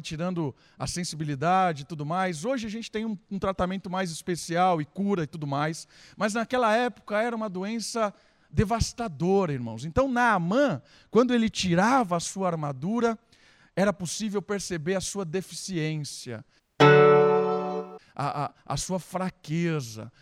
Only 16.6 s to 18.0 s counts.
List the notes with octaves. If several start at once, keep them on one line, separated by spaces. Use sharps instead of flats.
D3 F#3 A4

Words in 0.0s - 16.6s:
tirando a sensibilidade e tudo mais. Hoje a gente tem um, um, tratamento mais especial e cura e tudo mais. Mas naquela época era uma doença devastadora, irmãos. Então Naamã, quando ele tirava a sua armadura, era possível perceber a sua deficiência,